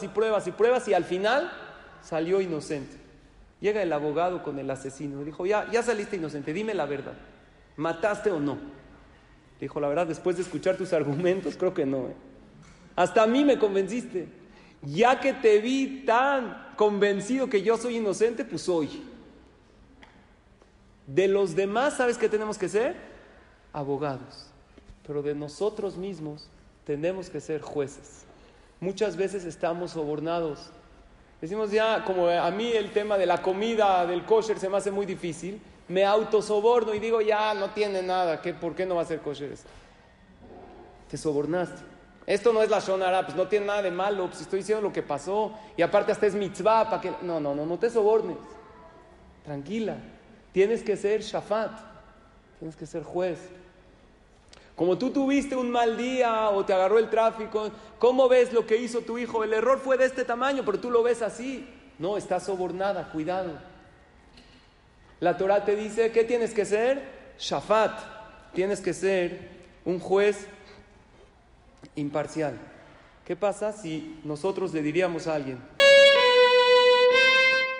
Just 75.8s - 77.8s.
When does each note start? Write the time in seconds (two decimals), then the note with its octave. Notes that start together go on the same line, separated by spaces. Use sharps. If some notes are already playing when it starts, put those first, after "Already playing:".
Already playing: C#5
76.18 B4
77.13 C5